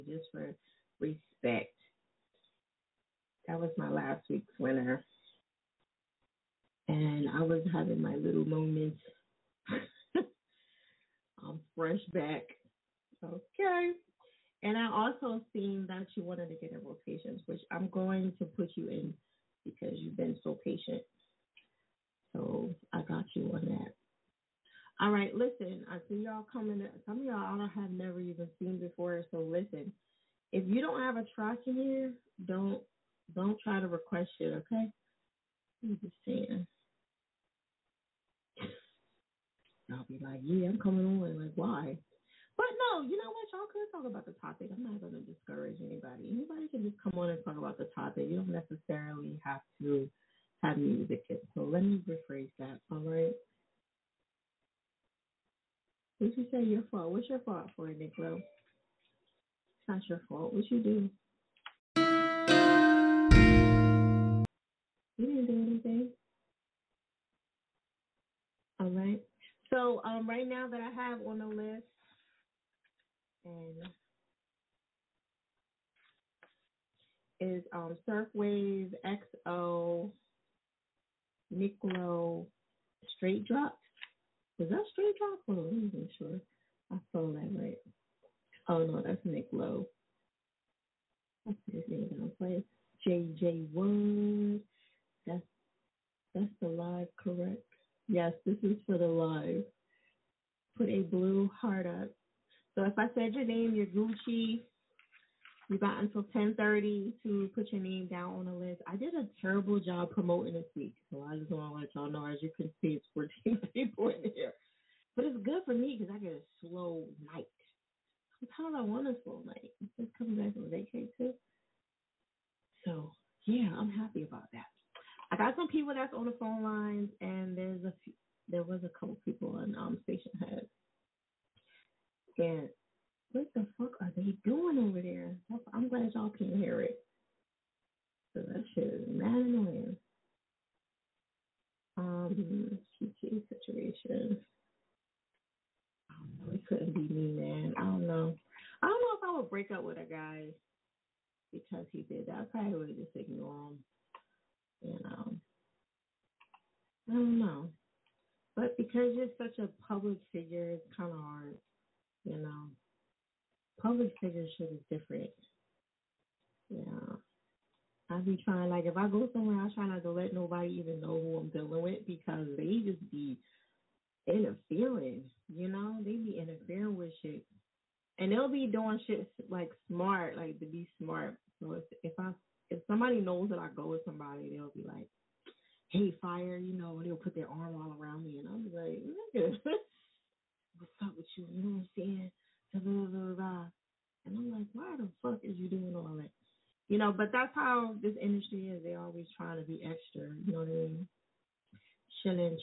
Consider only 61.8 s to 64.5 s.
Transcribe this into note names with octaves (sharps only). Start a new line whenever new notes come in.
E4
D#4 F4 C5
A2 F4 A#4